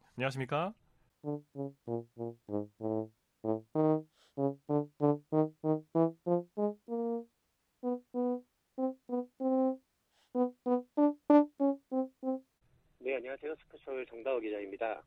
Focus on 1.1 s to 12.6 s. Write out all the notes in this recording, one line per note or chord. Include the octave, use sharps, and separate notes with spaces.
D3
C#3
A#2
A#2
G#2
A2
A2
D#3
C#3
D3
D3
D#3
D#3
E3
F3
G#3
A#3
B3
B3
C4
B3
C4
B3
B3
D4
D4
C#4
C4
C4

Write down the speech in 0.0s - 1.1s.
안녕하십니까?